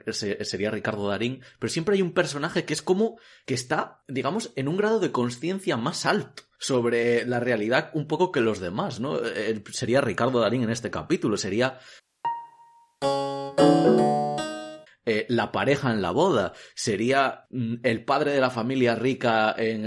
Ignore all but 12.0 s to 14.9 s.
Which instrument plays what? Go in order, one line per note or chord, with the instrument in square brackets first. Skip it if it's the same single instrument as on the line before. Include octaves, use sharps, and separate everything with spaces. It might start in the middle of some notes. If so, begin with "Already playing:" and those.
[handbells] A#5
[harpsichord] C#3 C#4
[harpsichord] D3 E3 C4 [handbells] D4 A4 C#5
[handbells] A3 F#4 B4
[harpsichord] D3
D#4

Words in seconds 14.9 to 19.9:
eh, la pareja en la boda, sería mm, el padre de la familia rica en